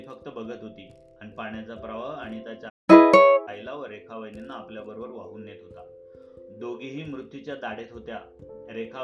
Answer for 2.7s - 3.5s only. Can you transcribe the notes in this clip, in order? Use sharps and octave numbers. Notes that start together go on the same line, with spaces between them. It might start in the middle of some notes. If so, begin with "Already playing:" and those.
E4 G#4 B4 D#5
C#5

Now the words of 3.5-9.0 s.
आईला व रेखा वहिनींना आपल्याबरोबर वाहून नेत होता. दोघीही मृत्यूच्या दाढेत होत्या. रेखा